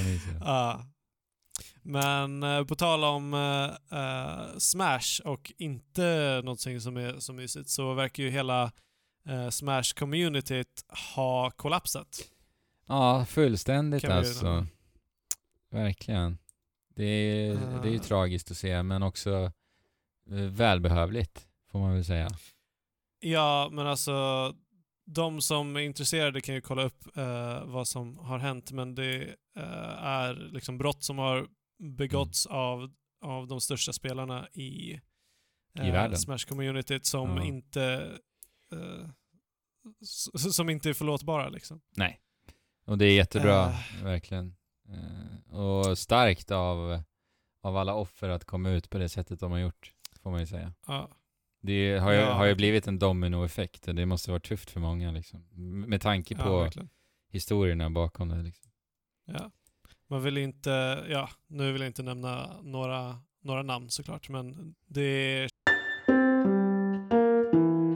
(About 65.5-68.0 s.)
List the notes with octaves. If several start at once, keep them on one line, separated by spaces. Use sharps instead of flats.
A6
C4
G3
A#3
E3